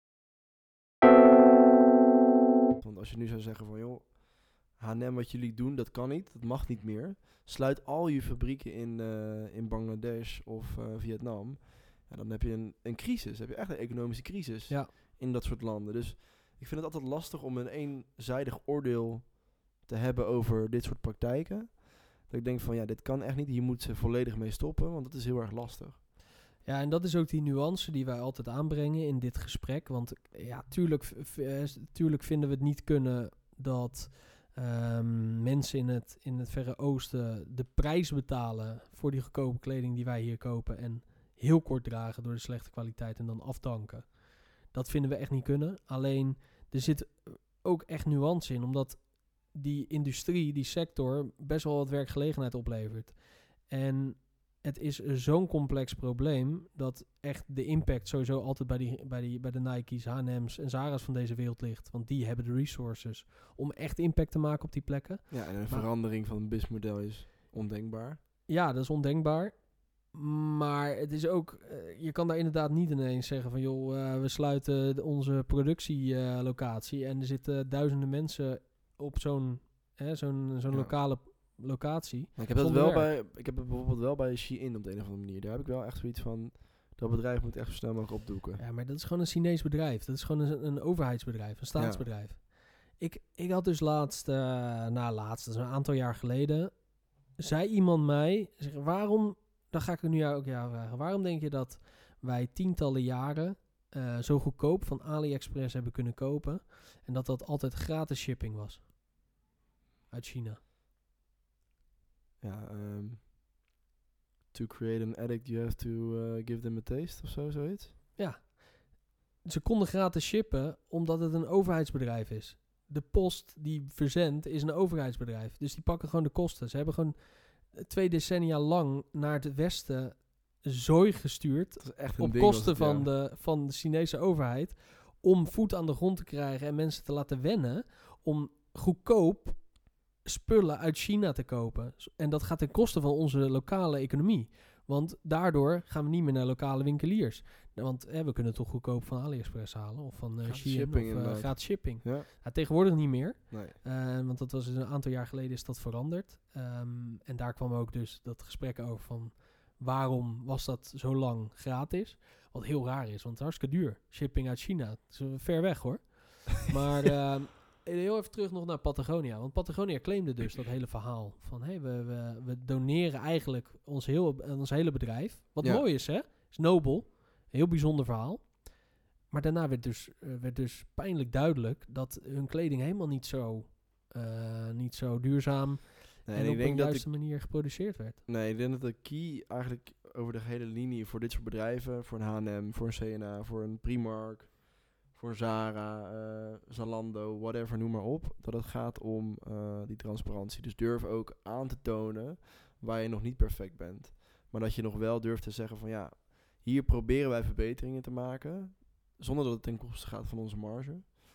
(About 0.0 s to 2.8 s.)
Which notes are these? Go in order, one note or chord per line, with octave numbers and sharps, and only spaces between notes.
B3 C4 F#4 A4 E5 G5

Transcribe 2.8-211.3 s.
Want als je nu zou zeggen van, joh, H&M wat jullie doen, dat kan niet, dat mag niet meer. Sluit al je fabrieken in, eh, in Bangladesh of eh, Vietnam. Ja, dan heb je een, een crisis, heb je echt een economische crisis Ja. in dat soort landen. Dus ik vind het altijd lastig om een eenzijdig oordeel te hebben over dit soort praktijken. Dat ik denk van, ja, dit kan echt niet, hier moet ze volledig mee stoppen, want dat is heel erg lastig. Ja, en dat is ook die nuance die wij altijd aanbrengen in dit gesprek. Want ja, tuurlijk, eh, tuurlijk vinden we het niet kunnen dat ehm, mensen in het, in het Verre Oosten de prijs betalen voor die goedkope kleding die wij hier kopen. En heel kort dragen door de slechte kwaliteit en dan afdanken. Dat vinden we echt niet kunnen. Alleen er zit ook echt nuance in, omdat die industrie, die sector, best wel wat werkgelegenheid oplevert. En het is zo'n complex probleem dat echt de impact sowieso altijd bij, die, bij, die, bij de Nike's, H&M's en Zara's van deze wereld ligt. Want die hebben de resources om echt impact te maken op die plekken. Ja, en een Maar- verandering van het businessmodel is ondenkbaar. Ja, dat is ondenkbaar. Maar het is ook, eh, je kan daar inderdaad niet ineens zeggen van joh, eh, we sluiten onze productielocatie en er zitten duizenden mensen op zo'n zo'n zo'n Ja. lokale locatie. Ik heb dat wel werk. bij, ik heb het bijvoorbeeld wel bij Shein op de een of andere manier. Daar heb ik wel echt zoiets van, dat bedrijf moet echt zo snel mogelijk opdoeken. Ja, maar dat is gewoon een Chinees bedrijf. Dat is gewoon een, een overheidsbedrijf, een staatsbedrijf. Ik, ik had dus laatst, eh na laatst, dat is een aantal jaar geleden, zei iemand mij, zeg, waarom, dan ga ik het nu ook jou vragen, waarom denk je dat wij tientallen jaren eh, zo goedkoop van AliExpress hebben kunnen kopen en dat dat altijd gratis shipping was? Uit China. Ja, ehm, to create an addict you have to eh, give them a taste of zo, zoiets. Ja. Ze konden gratis shippen omdat het een overheidsbedrijf is. De post die verzendt is een overheidsbedrijf. Dus die pakken gewoon de kosten. Ze hebben gewoon eh, twee decennia lang naar het westen zooi gestuurd. Echt Op ding kosten het, ja. van, de, van de Chinese overheid. Om voet aan de grond te krijgen en mensen te laten wennen. Om goedkoop spullen uit China te kopen. En dat gaat ten koste van onze lokale economie. Want daardoor gaan we niet meer naar lokale winkeliers. Want hè, we kunnen toch goedkoop van AliExpress halen of van uh, Shein shipping of uh, inderdaad. gratis shipping. Ja, tegenwoordig niet meer. nee. Uh, want dat was dus een aantal jaar geleden is dat veranderd. Um, en daar kwam ook dus dat gesprek over van waarom was dat zo lang gratis? Wat heel raar is, want het is hartstikke duur. Shipping uit China. Het is ver weg hoor. maar uh, heel even terug nog naar Patagonia. Want Patagonia claimde dus dat hele verhaal van hey, we, we, we doneren eigenlijk ons, heel, ons hele bedrijf. Wat Ja. mooi is hè, is nobel. Heel bijzonder verhaal. Maar daarna werd dus, uh, werd dus pijnlijk duidelijk dat hun kleding helemaal niet zo, uh, niet zo duurzaam Nee, en en op dat juiste de, manier geproduceerd werd. nee, ik denk dat de key eigenlijk over de hele linie voor dit soort bedrijven, voor een H&M, voor een CNA, voor een Primark, voor Zara, uh, Zalando, whatever, noem maar op, dat het gaat om uh, die transparantie. Dus durf ook aan te tonen waar je nog niet perfect bent. Maar dat je nog wel durft te zeggen van ja, hier proberen wij verbeteringen te maken, zonder dat het ten koste gaat van onze marge.